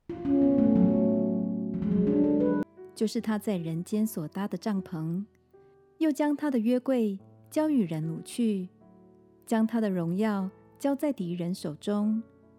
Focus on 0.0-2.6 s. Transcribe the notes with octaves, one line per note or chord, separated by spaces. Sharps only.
F4
C#4
B3
A3
F#3
F3
G#3
F#3
D4
A4
B4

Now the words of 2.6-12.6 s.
就是他在人间所搭的帐篷，又将他的约柜交与人掳去，将他的荣耀交在敌人手中，